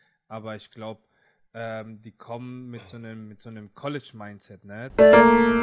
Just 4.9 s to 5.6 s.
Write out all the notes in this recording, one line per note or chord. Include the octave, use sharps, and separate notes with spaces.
A3 D5
A#3